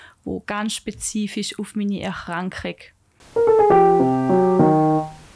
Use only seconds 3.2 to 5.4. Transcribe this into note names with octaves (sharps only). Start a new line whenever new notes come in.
A#4
A4
G#4
F3 G4
C3
F#3
D#3